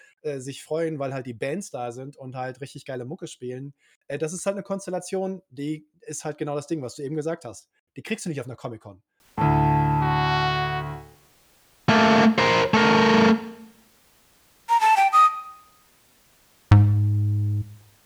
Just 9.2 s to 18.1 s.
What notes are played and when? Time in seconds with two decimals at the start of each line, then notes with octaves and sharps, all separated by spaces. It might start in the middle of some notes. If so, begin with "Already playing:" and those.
9.38 D2 A2 A5
10.02 F#4
11.89 A3 A#3
12.38 A#4 C5
12.74 A3 A#4
14.69 A#5
14.81 A5
14.97 G5
15.13 D#6
16.71 G#2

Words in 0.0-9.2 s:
äh, sich freuen, weil halt die Bands da sind und halt richtig geile Mucke spielen. Äh, das ist halt eine Konstellation, die ist halt genau das Ding, was du eben gesagt hast. Die kriegst du nicht auf einer Comic-Con.